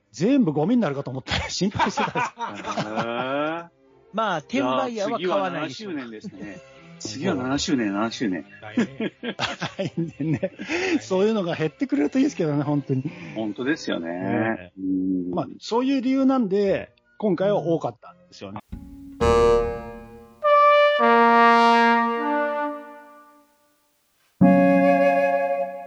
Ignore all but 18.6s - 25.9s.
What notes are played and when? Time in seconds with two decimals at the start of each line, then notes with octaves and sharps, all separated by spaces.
18.72 C#4
19.21 D1 A#2
20.43 D5
21.00 A#3
22.19 D4
24.41 F#3 B3 C#4 C#5 F5 G#5